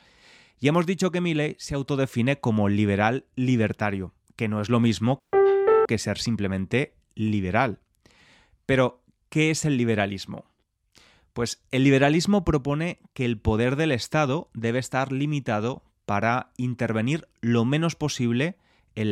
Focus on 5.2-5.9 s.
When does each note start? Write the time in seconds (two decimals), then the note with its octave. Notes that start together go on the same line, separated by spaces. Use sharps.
5.33 G4
5.67 A4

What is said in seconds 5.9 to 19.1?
que ser simplemente liberal. Pero, ¿qué es el liberalismo? Pues el liberalismo propone que el poder del Estado debe estar limitado para intervenir lo menos posible en